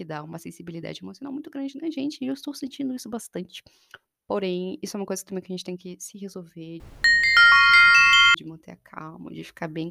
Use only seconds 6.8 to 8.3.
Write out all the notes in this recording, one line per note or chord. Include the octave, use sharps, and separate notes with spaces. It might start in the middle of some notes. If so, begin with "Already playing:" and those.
A#6
C7
F6
C#6
C7
E7
G7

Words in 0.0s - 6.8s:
dá uma sensibilidade emocional muito grande na gente. E eu estou sentindo isso bastante. Porém, isso é uma coisa também que a gente tem que se resolver,